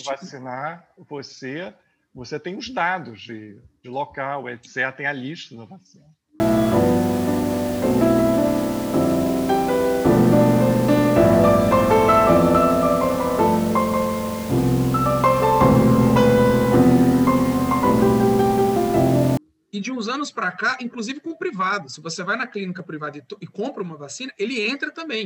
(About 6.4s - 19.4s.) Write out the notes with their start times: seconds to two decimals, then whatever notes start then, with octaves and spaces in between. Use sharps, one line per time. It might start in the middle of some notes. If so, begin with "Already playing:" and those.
Already playing: B1 A2 B3 E4 E5
6.72 G2 F3 B3
7.27 D4 D5
7.82 B1 B2 A3 C4 C5
8.01 E4 E5
8.19 E4 E5
8.37 D4 D5
8.93 F2 D3 G3 C4 E4 E5
9.49 G4 G5
9.68 B4
10.04 E1 E2 D3 F3 A3 D4 D5
10.32 D4 D5
10.60 C5
10.88 D4 D5
11.16 A1 G2 F3 B3 E4 E5
11.44 D5 D6
11.71 C5 C6
11.90 A4 A5
12.08 E5 E6
12.27 F2 E3 B3 D5 D6
12.55 E5 E6
12.82 D5 D6
13.01 C5 C6
13.20 B4 B5
13.38 G2 F3 A3 A4 A5
13.75 C5 C6
13.93 C5 C6
14.50 C2 C3 F3 B3
14.94 E6
15.06 D5 D6
15.24 C5 C6
15.42 A4 A5
15.60 E1 D2 C3 E3 C5 C6
16.16 B4 B5
16.72 E2 C3 F3 B3
17.27 C5 C6
17.71 C6
17.83 B1 A2 G3 C4 B4 B5
18.02 G4 G5
18.20 G4 G5
18.39 G4 G5
18.58 G4 G5
18.76 F4 F5
18.94 F1 F2 C3 E4 E5
19.13 D4 D5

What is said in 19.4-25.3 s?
E de uns anos para cá, inclusive com o privado. Se você vai na clínica privada e, e, compra uma vacina, ele entra também.